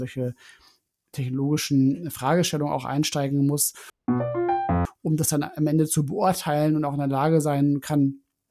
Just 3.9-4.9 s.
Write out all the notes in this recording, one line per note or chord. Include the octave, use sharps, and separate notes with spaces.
B2
D5
F4
G5
F2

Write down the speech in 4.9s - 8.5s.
um das dann am Ende zu beurteilen und auch in der Lage sein kann,